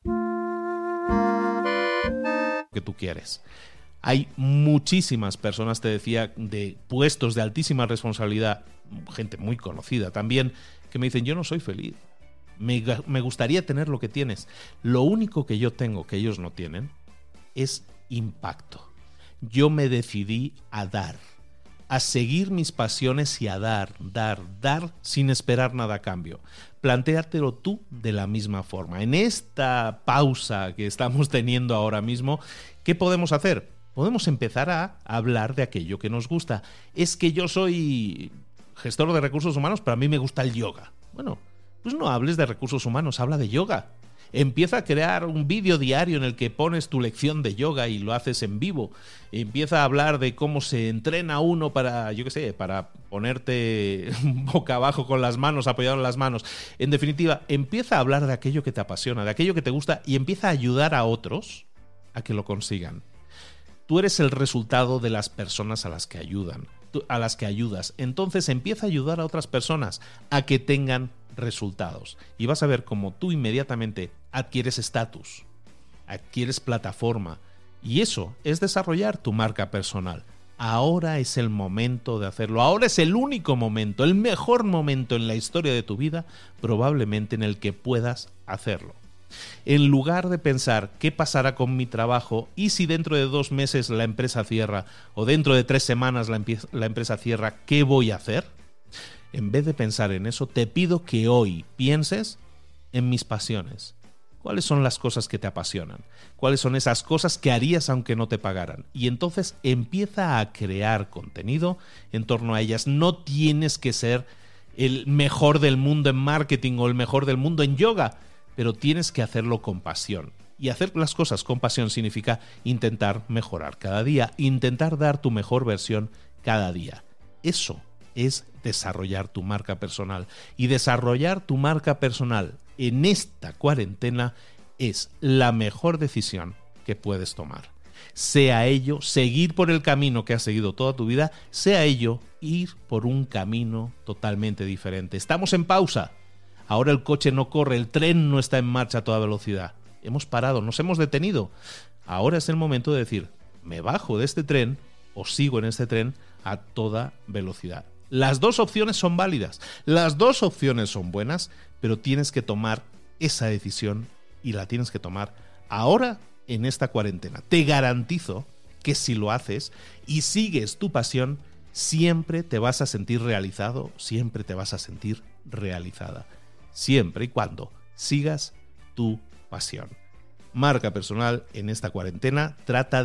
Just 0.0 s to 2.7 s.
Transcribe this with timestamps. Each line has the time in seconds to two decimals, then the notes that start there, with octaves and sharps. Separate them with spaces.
0.05 A3 F4
1.09 G#3 A#3 C#4
1.65 B4 D5 C6
2.04 A#3 D4 C5
2.24 D#4 A5